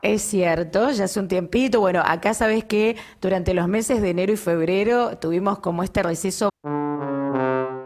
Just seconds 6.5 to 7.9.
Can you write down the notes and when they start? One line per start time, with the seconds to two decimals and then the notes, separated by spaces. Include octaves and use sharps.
6.65 D3
6.98 C#3
7.32 C3